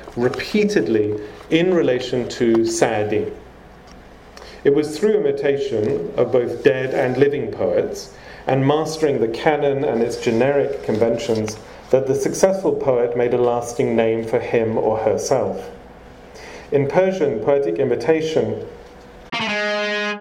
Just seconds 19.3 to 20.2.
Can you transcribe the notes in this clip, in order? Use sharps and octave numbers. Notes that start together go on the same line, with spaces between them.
A#3
A3
G#3